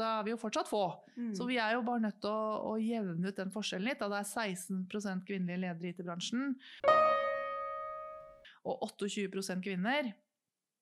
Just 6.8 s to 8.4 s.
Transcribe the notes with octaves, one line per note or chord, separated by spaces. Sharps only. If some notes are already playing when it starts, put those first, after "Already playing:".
C#5 D#5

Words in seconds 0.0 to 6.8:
Er vi jo fortsatt få. Mm. Så vi er jo bare nødt til å, å jevne ut den forskjellen litt. Da det er 16% kvinnelige ledere i IT-bransjen